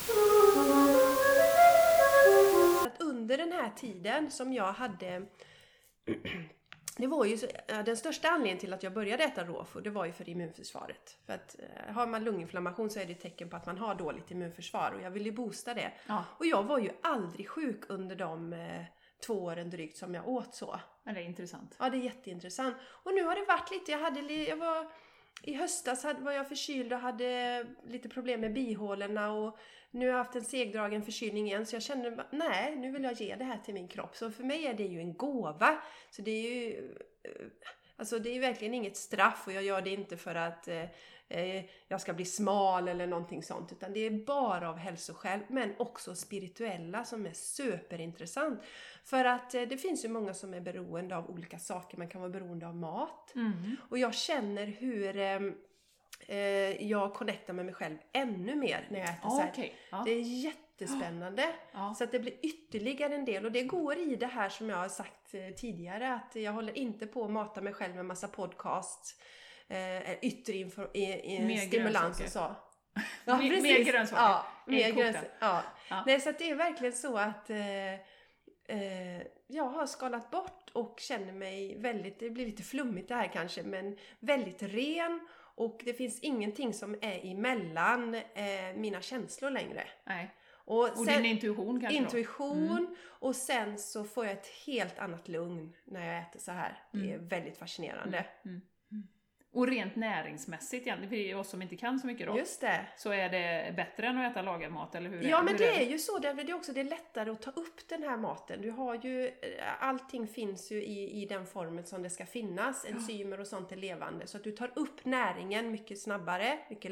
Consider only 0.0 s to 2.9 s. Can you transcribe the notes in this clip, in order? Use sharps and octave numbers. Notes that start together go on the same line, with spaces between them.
A#4
G#4
G#4
G4
C#4
C#4
C5
C#5
E5
F5
E5
E5
C#5
C#5
G4
F4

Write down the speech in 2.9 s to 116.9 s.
att under den här tiden som jag hade det var ju så, den största anledningen till att jag började äta råfod, det var ju för immunförsvaret. För att eh, har man lunginflammation så är det ett tecken på att man har dåligt immunförsvar och jag ville ju boosta det. Ja. Och jag var ju aldrig sjuk under de eh, två åren drygt som jag åt så. Men det är intressant. Ja, det är jätteintressant. Och nu har det varit lite, jag hade, jag var i höstas var jag förkyld och hade lite problem med bihålorna och nu har jag haft en segdragen förkylning igen så jag kände nej, nu vill jag ge det här till min kropp. Så för mig är det ju en gåva. Så det är ju eh, Alltså det är verkligen inget straff och jag gör det inte för att eh, eh, jag ska bli smal eller någonting sånt. Utan det är bara av hälsoskäl men också spirituella som är superintressant. För att eh, det finns ju många som är beroende av olika saker. Man kan vara beroende av mat. Och jag känner hur eh, eh, jag connectar med mig själv ännu mer när jag äter här. Okej, ja. Det är jättespännande. Ja. Så att det blir ytterligare en del och det går i det här som jag har sagt eh, tidigare att jag håller inte på att mata mig själv med massa podcasts, eh, yttre info, Mer stimulans och så. Mer- mer grönsaker. Ja, mer grönsaker. Ja. Ja. Nej, så att det är verkligen så att eh, eh, jag har skalat bort och känner mig väldigt, det blir lite flummigt det här kanske, men väldigt ren och det finns ingenting som är emellan eh, mina känslor längre. Nej. Och, Och din intuition kanske? Intuition och sen så får jag ett helt annat lugn när jag äter så här. Det Mm. är väldigt fascinerande. Och rent näringsmässigt igen, för oss som inte kan så mycket då, Just det. så är det bättre än att äta lagad mat, eller hur? Ja men hur det är ju så, det är också det är lättare att ta upp den här maten. Du har ju, eh, allting finns ju i, i den formen som det ska finnas. Enzymer och sånt är levande. Så att du tar upp näringen mycket snabbare, mycket